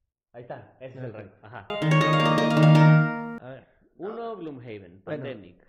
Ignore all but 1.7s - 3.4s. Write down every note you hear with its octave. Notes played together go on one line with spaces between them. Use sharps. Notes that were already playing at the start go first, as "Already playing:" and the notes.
Already playing: G#3 D#5 F5
D#3
C#5
D#3 D#5
F5
A#3
D#5
A#3 D#5
F5
D#3
F5
D#3 A#4